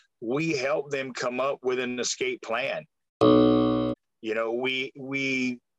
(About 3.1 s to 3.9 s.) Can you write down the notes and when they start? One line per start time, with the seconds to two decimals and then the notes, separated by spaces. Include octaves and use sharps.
3.21 B1